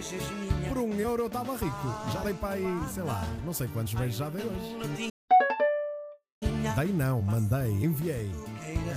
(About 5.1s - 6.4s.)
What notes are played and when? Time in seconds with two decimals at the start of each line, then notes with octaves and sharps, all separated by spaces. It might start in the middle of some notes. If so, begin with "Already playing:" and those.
5.31 F#5
5.40 C#5
5.50 A5
5.60 D5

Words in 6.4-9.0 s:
Dei não, mandei, enviei.